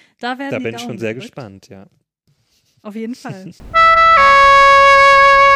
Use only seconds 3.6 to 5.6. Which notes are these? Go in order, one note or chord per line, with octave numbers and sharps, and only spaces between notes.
E5
E5
C#5